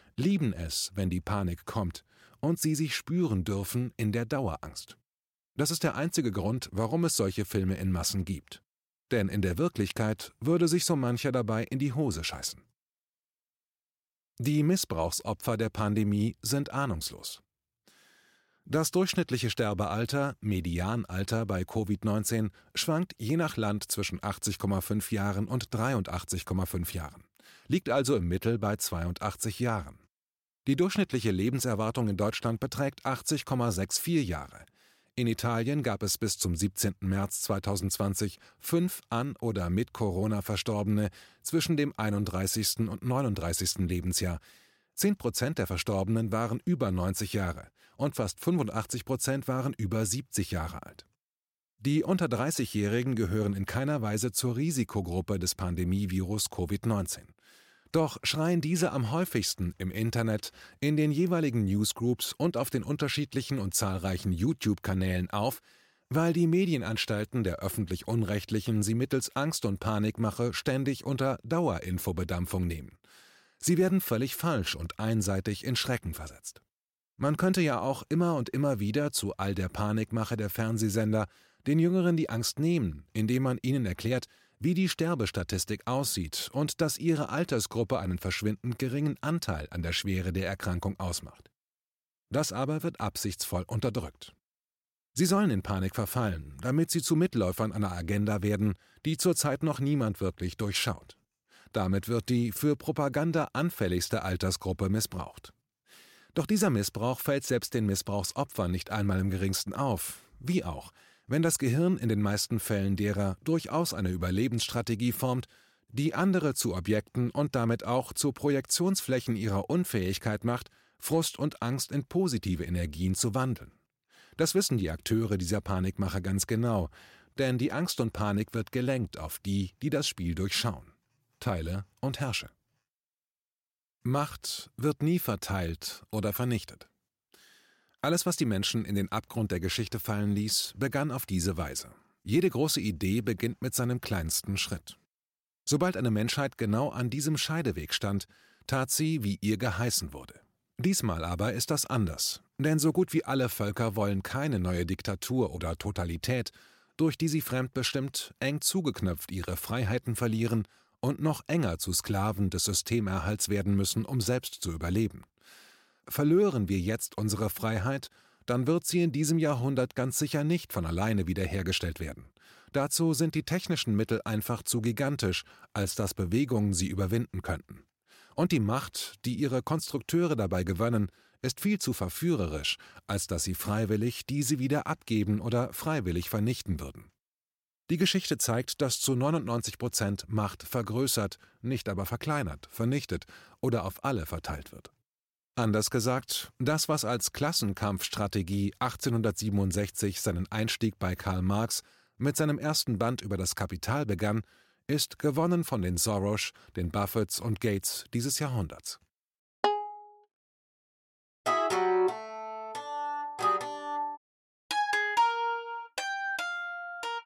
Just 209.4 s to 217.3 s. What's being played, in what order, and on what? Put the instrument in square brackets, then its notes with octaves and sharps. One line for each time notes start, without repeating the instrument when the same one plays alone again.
[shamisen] G#4
[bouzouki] E4 F#4 G#4 E5
F#3 G3 F#4
A3
D4
F#3 G3 G#4
D4
[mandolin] G#5
G#4
A#4
G5
F5
A#4